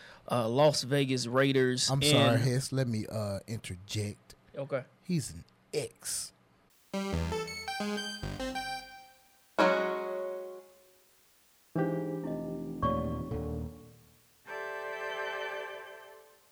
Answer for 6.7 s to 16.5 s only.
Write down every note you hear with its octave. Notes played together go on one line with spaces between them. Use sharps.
G3
E2
A4
C#7
G5
G#3
G6
G1
C4
G5
F#3 G#3 C#4 F#4
G#2 E3 D4 G4 C5
F1 E4 D#5
D#2 A#2 A3 C#5 D5 C#6
D#2 A#2 D3
G4 A4 C5 D5 E5 G6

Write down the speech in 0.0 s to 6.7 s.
uh, Las Vegas Raiders. I'm and- sorry, Hess. Let me uh, interject. Okay. He's an ex